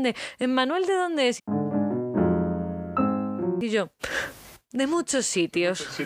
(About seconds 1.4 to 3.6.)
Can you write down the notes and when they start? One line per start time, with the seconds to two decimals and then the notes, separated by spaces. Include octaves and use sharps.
1.48 G#2 D3
1.71 G#2 D4
1.90 B2
2.14 F2 F3 F#3 G#3 D#4
2.97 G#2 C4 E6
3.38 F3 F#3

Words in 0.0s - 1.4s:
de, ¿Manuel de dónde es?